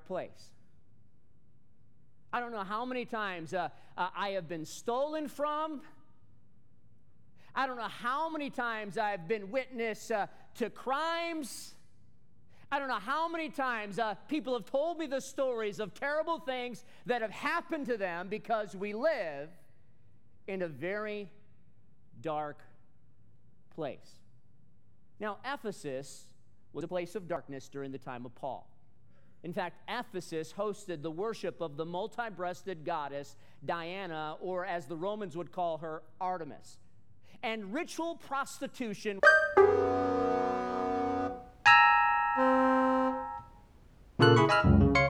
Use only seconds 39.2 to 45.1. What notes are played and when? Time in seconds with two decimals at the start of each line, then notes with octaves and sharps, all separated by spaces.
39.23 D5 D#5 G6
39.57 F#2 B3 G4 G#4
41.66 G#5 A#5 E6
42.37 C4
44.19 A#2 C#3 A#3 F4 A4 F#6
44.36 E4 G#4 B5 C#6
44.49 D#5 G#5 B5 E6 F6
44.64 C#2 F#2
44.80 C#3
44.95 C#5 F5 C6 C#7